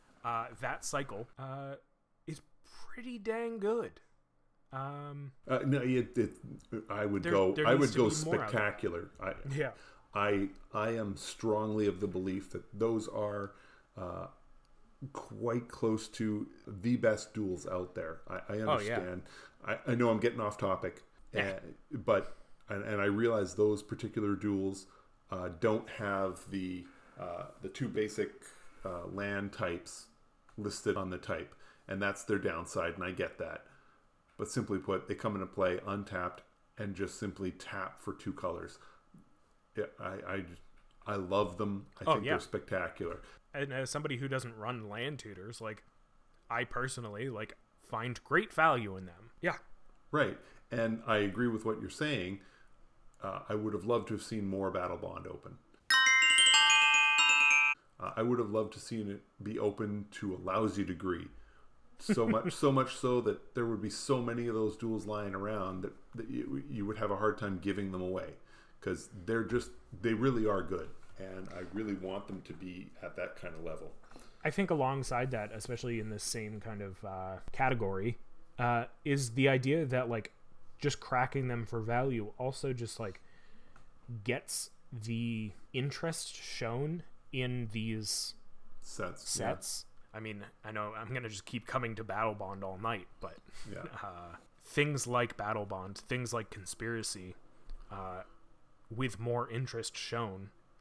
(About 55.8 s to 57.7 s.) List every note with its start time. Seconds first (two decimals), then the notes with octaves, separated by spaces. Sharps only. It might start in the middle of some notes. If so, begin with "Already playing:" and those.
55.90 C6 E6 G6 A#6
56.06 C7
56.22 F7
56.30 F#7
56.38 G7
56.46 F#7
56.54 A5 D6 G6 F7
56.70 D#7
56.82 E7
56.94 D#7
57.18 B5 E6 G6 F7
57.29 E7
57.40 D#7
57.51 D7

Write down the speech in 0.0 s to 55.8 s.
uh, that cycle uh, is pretty dang good. Um, Uh, no, it, it, I would There- go. there I would go be more of it. spectacular. I, yeah. I I am strongly of the belief that those are uh, quite close to the best duals out there. I, I Oh, yeah. understand. I, I know I'm getting off topic, Yeah. uh, but and, and I realize those particular duals uh, don't have the uh, the two basic uh, land types listed on the type, and that's their downside, and I get that. But simply put, they come into play untapped and just simply tap for two colors. Yeah, I, I, I love them. I Oh, think yeah. they're spectacular. and as somebody who doesn't run land tutors, like I personally like find great value in them. Yeah. Right. And I agree with what you're saying. Uh, I would have loved to have seen more Battlebond open.